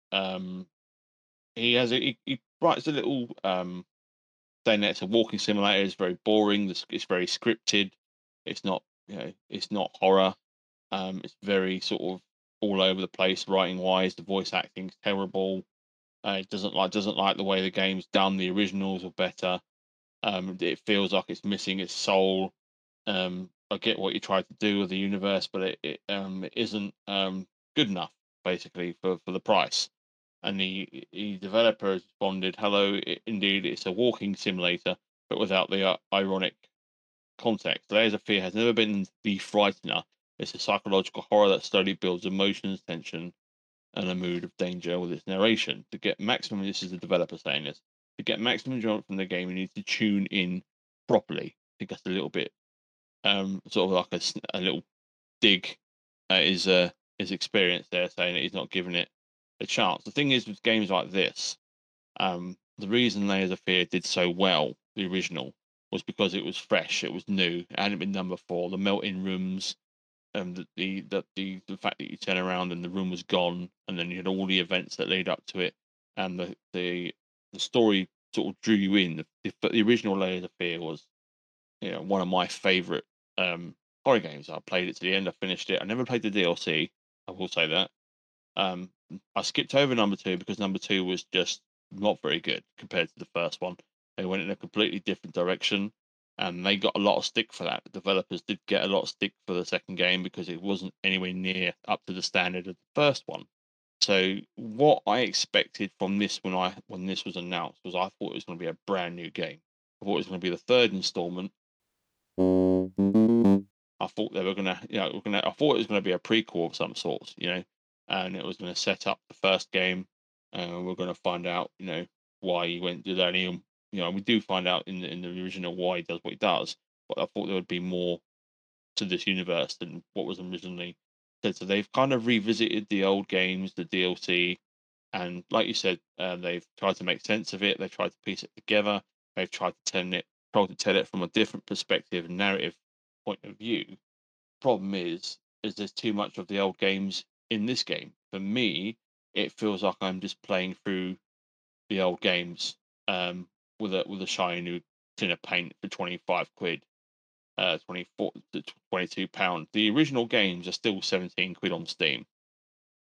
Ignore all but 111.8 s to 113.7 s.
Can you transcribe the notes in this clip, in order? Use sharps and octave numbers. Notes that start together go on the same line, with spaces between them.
F#2
G2
A2
A#2
G2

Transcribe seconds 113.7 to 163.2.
I thought they were going to, you know, we're going to. I thought it was going to be a prequel of some sort, you know, and it was going to set up the first game, and we're going to find out, you know, why he went to that. And, you know, we do find out in the in the original why he does what he does, but I thought there would be more to this universe than what was originally said. So they've kind of revisited the old games, the DLC, and like you said, uh, they've tried to make sense of it. They've tried to piece it together. They've tried to turn it, tried to tell it from a different perspective and narrative point of view. Problem is, is there's too much of the old games in this game. For me, it feels like I'm just playing through the old games um, with a with a shiny new tin of paint for twenty five quid, uh, 24, 22 pound. The original games are still 17 quid on Steam.